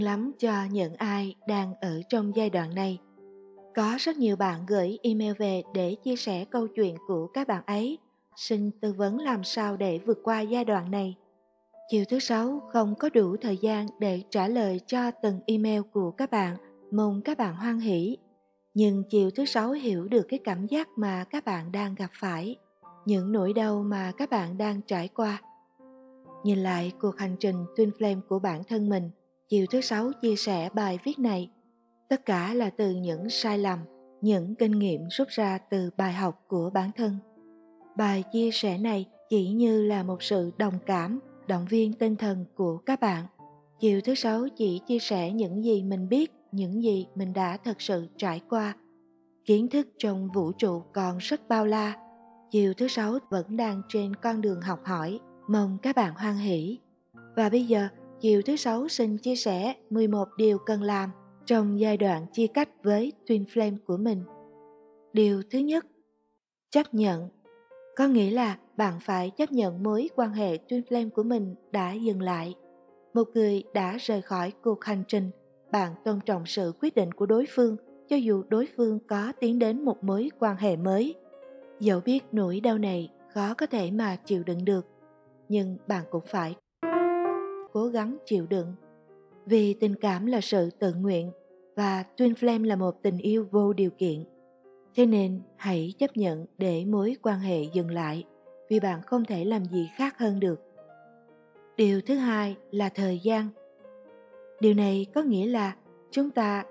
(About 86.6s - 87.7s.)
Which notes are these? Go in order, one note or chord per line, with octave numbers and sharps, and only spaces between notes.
E4
F4
G4